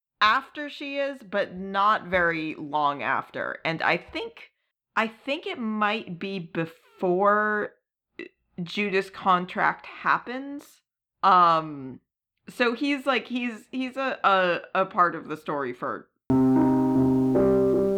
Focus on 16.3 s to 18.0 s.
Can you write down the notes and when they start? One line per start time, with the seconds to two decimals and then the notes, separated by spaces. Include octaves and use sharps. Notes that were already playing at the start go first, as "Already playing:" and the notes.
Already playing: C3
16.56 D#4
16.95 C3
17.35 G3
17.74 G3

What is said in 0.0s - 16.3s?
after she is, but not very long after. And I think I think it might be before Judas contract happens. Um so he's like he's he's a, a a part of the story for